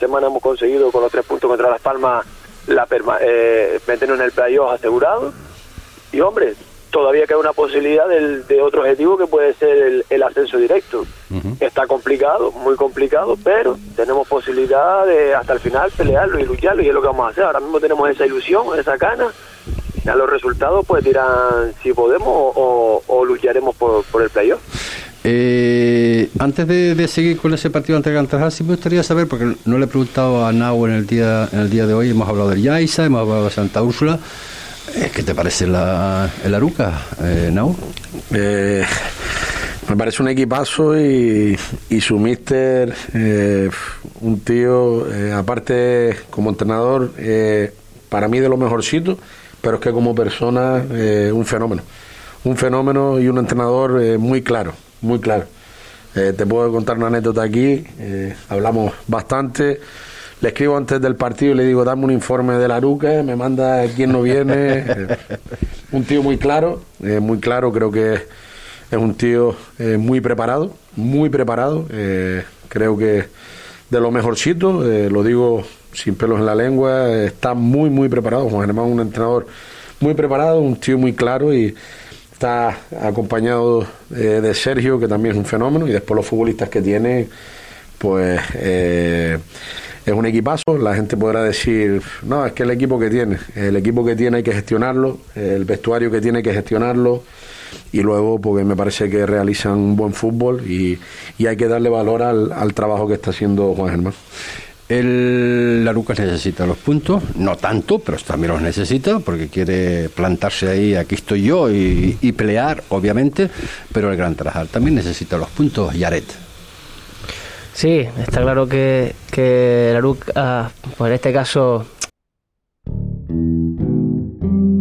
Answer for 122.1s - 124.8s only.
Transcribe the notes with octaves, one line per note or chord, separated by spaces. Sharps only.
D1
E2
D#2 G#2 B2
F2 G3